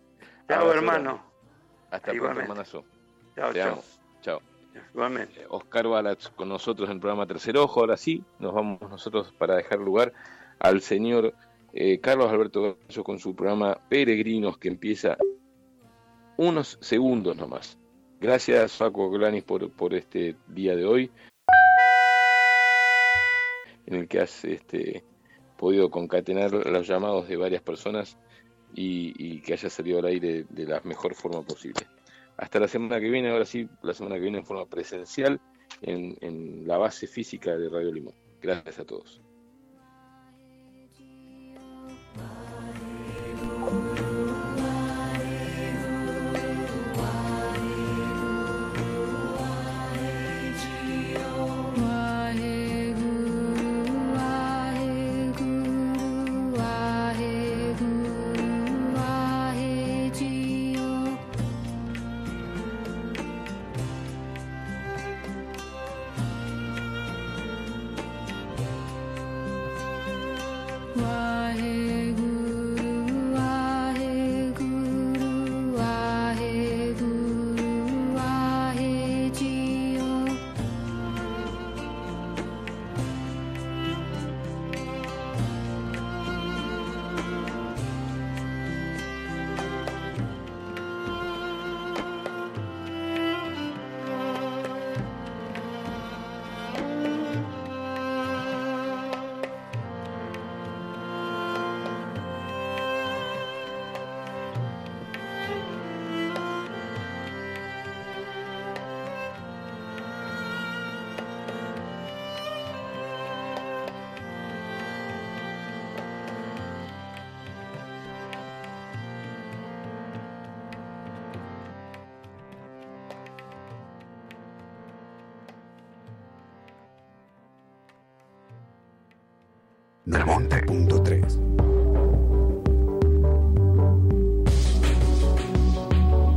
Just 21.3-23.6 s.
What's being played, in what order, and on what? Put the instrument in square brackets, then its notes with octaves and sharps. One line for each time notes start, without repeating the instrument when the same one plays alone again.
[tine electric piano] F#5 G6
[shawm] B4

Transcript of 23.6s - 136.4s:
en el que has este, podido concatenar los llamados de varias personas y, que haya salido al aire de la mejor forma posible. Hasta la semana que viene, ahora sí, la semana que viene en forma presencial en, en la base física de Radio Limón. Gracias a todos.